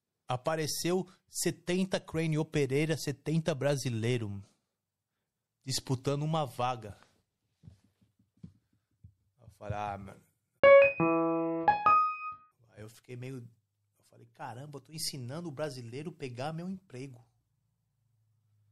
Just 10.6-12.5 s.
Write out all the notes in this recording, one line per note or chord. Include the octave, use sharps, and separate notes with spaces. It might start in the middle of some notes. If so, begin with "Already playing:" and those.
C#5
D#7
E3
G#5
D#6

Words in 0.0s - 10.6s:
apareceu 70 Crânio Pereira, 70 brasileiro disputando uma vaga. Eu falei, ah, mano.